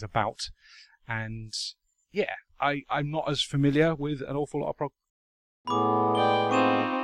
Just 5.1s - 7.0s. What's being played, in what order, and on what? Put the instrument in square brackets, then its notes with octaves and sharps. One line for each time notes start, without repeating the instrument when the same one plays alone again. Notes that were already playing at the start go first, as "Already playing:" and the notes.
[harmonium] A2 G#3 B3 [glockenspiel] B5 D6
[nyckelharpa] D5 G5 [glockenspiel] G7
[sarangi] C4 [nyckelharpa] D#4 F4 [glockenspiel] C#6 D#7 E7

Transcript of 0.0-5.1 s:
about. And yeah, I I'm not as familiar with an awful lot of prog,